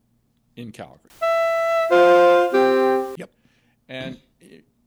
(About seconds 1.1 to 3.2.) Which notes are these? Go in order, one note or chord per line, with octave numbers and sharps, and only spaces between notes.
E5
F4 C5
C4 G4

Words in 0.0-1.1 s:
in Calgary.